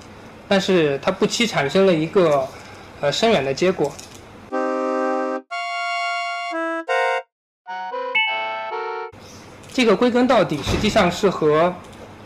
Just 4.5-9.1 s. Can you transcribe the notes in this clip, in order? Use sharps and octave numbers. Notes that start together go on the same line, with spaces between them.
C4 D#4 G4
F5 C#6 F6
E4
A#4 C5 F5 F#5 A#5
F#5 A#5
C4 B4 C5
A5 C#7 E7 F#7
E5 G5 A5
F#4 A4 A#4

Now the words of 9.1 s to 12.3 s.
这个归根到底，实际上是和